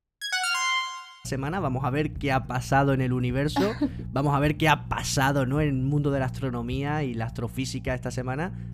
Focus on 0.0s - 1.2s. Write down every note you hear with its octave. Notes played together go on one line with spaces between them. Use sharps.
G#6
F#5
F6
C6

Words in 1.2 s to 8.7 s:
semana. Vamos a ver qué ha pasado en el universo, vamos a ver qué ha pasado ¿no? en el mundo de la astronomía y la astrofísica esta semana,